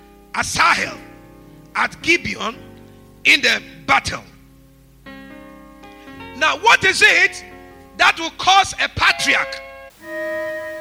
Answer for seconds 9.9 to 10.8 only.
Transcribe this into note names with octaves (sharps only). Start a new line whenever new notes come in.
E4 D#5